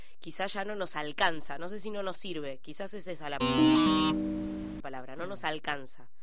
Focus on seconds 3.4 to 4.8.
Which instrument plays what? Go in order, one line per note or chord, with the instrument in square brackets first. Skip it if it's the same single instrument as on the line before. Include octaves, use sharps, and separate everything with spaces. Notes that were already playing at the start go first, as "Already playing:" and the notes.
Already playing: [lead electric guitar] C3 [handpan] B3
[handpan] D#4
[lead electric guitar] E3
[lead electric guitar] D#3 [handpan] G3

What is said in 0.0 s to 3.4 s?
quizás ya no nos alcanza, no sé si no nos sirve, quizás es esa la